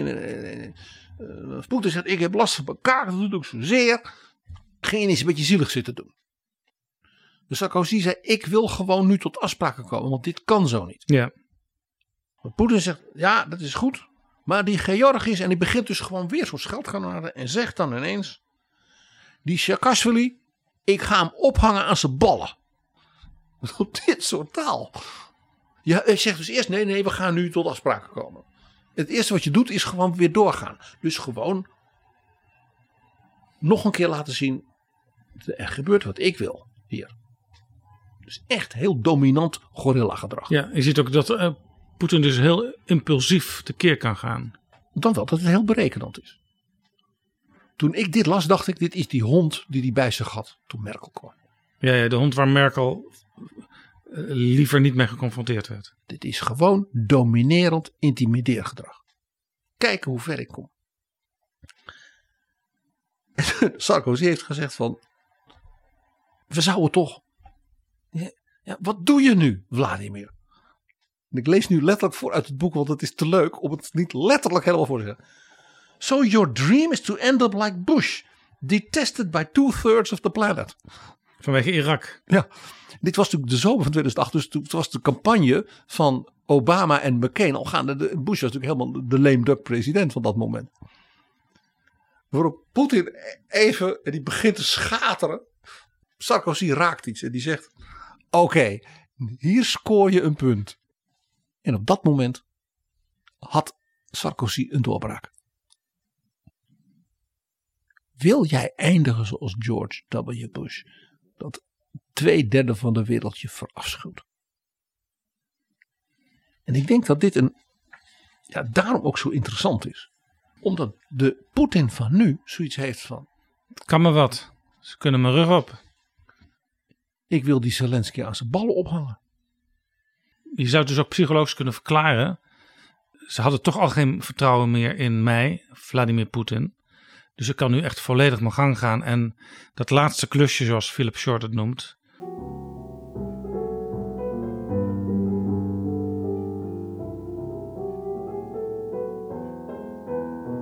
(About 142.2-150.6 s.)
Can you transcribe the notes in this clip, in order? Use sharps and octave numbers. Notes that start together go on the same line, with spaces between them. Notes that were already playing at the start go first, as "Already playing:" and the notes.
Already playing: F3 F#4 G4
C#2
C3
C2 G#4
G#4
F#3 A4
C2
B4
A#2
C5
G2 B4
A#4
G3 A#4
G#4
G2 G#4
D3
G#3 G4
F3 F4
C2 E4
F4
C3
G#4
F#3 G4
G4
A2
G#4
A2 A4
F#3 B4
E2 C5
G#3 C5
E2 B4
B2 A#4